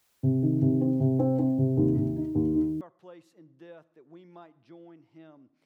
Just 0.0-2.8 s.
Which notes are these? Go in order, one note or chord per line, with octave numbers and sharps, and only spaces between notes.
C3
D#3
C3
C4
C3
C4
C4
C3
D#2
D#2
D#4
D#2
D#3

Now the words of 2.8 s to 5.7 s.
our place in death that we might join him